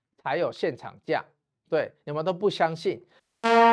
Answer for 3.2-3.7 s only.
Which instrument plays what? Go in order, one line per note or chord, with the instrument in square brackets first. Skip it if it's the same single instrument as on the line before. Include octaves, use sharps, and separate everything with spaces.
[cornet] A#3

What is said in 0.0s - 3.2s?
才有现场价，对，你们都不相信。